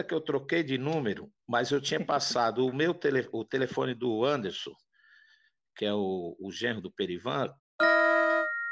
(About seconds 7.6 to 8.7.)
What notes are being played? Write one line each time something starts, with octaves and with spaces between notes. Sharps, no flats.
E4 D#5 F6 A#6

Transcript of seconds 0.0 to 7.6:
que eu troquei de número, mas eu tinha passado o meu tele, o telefone do Anderson, que é o, o genro do Perivan,